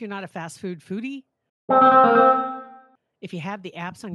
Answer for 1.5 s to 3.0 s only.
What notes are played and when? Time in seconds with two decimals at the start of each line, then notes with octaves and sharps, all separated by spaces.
1.70 C4
1.81 C4
1.92 C4
2.04 A#3
2.15 C4